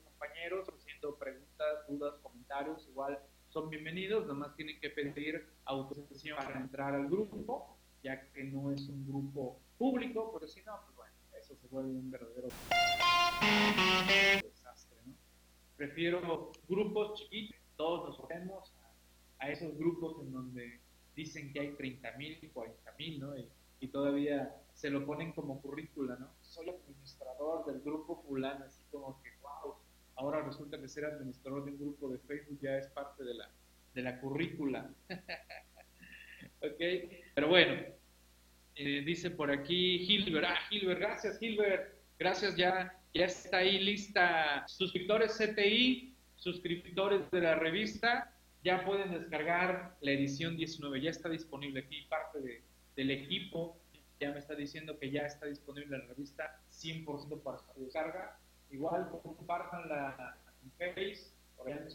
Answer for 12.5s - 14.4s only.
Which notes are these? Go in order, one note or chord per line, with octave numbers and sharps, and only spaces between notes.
F5
F5 C6
D#2 G#3
F#3
G3